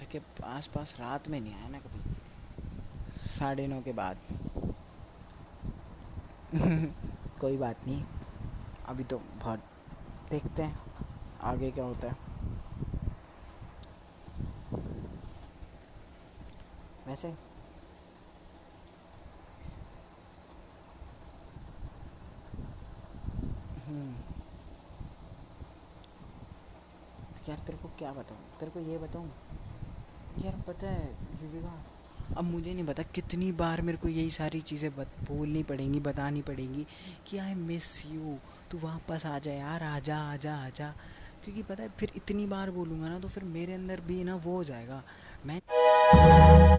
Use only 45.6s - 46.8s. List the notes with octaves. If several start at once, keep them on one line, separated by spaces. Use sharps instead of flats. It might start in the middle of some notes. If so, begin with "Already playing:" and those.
B4 D#5 G#5
D#2 D#3 F#3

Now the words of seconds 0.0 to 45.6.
के आस पास रात में नहीं आया ना कभी? साढ़े नौ के बाद। कोई बात नहीं। अभी तो बहुत देखते हैं, आगे क्या होता है। वैसे यार तेरे को क्या बताऊँ? तेरे को ये बताऊँ? यार पता है विवेका अब मुझे नहीं पता कितनी बार मेरे को यही सारी चीज़ें बोलनी पड़ेंगी, बतानी पड़ेंगी कि आई मिस यू तू वापस आ जा यार, आ जा आ जा आ जा। क्योंकि पता है, फिर इतनी बार बोलूँगा ना तो फिर मेरे अंदर भी ना वो हो जाएगा। मैं